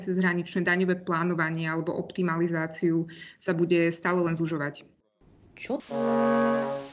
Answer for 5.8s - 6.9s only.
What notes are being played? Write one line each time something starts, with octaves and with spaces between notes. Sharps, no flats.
C#3 A#3